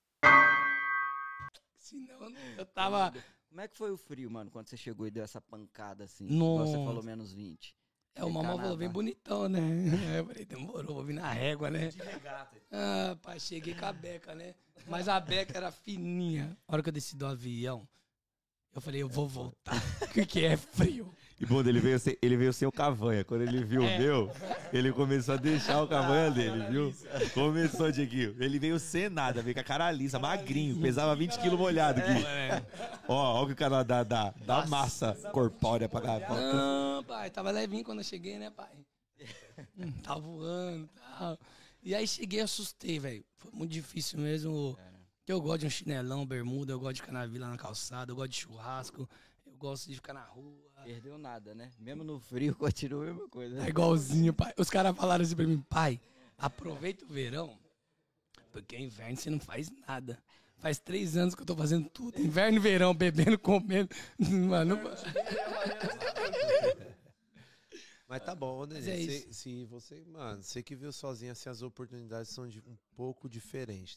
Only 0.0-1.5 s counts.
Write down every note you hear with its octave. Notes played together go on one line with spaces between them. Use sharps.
C#6 D#6 G6 B6 C7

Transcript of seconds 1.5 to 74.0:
Senão, eu tava. Como é que foi o frio, mano, quando você chegou e deu essa pancada assim? Nossa. Você falou menos 20. É, o mamão falou, vem bonitão, né? Eu falei, demorou, vou vir na régua, né? Ah, pai, cheguei com a beca, né? Mas a beca era fininha. A hora que eu desci do avião, eu falei, eu vou voltar. Porque é frio. E bom, ele veio, sem, ele veio sem o cavanha. Quando ele viu É. o meu, ele começou a deixar o cavanha dele, viu? Começou, Dieguinho. Ele veio sem nada, veio com a cara lisa, magrinho, pesava 20 quilos molhado aqui. É. Ó, ó o que o cara dá, dá, massa corpórea pra cá. Não, pai, tava levinho quando eu cheguei, né, pai? Hum, tava voando e tal. E aí cheguei e assustei, velho. Foi muito difícil mesmo. Porque eu gosto de um chinelão, bermuda, eu gosto de ficar na vila, na calçada, eu gosto de churrasco, eu gosto de ficar na rua. Perdeu nada, né? Mesmo no frio, continua a mesma coisa. É igualzinho, pai. Os caras falaram assim pra mim, pai, aproveita o verão, porque inverno você não faz nada. Faz três anos que eu tô fazendo tudo. Inverno e verão, bebendo, comendo. Mano, Mas tá bom, né? Mas é isso. se você, mano, você que viu sozinho, assim, as oportunidades são de- um pouco diferentes,